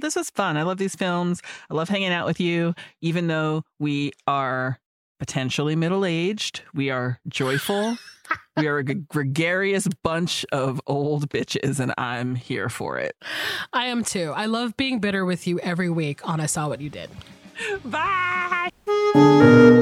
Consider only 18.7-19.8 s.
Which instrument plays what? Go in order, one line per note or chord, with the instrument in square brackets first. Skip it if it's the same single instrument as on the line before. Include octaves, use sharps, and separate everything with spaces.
[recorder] G#4
[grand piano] D3 [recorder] G#4
[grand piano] B2 [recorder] A#4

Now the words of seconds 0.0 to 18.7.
This was fun. I love these films. I love hanging out with you, even though we are potentially middle aged. We are joyful. we are a gregarious bunch of old bitches, and I'm here for it. I am too. I love being bitter with you every week on I Saw What You Did. Bye.